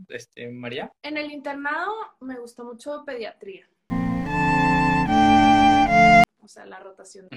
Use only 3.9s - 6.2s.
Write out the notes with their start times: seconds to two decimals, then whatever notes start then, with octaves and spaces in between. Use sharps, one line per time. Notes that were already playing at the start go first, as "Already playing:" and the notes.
Already playing: A#2 F3 C4
4.28 D3 F3 C4 A5
5.09 A2 A3 D4 G5
5.89 D3 F3 A3 F5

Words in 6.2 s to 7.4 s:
o sea, la rotación de